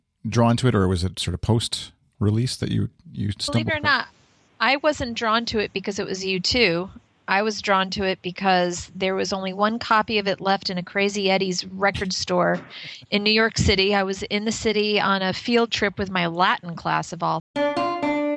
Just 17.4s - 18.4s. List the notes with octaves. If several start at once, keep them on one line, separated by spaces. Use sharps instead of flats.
D4
F4
D4